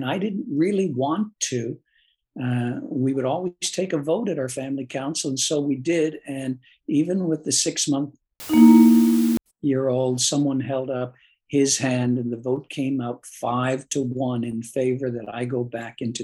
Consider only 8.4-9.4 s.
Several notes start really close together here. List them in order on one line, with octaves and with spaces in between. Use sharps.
D#4 A#3 E4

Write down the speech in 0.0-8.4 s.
I didn't really want to. Uh, we would always take a vote at our family council, and so we did. And even with the six month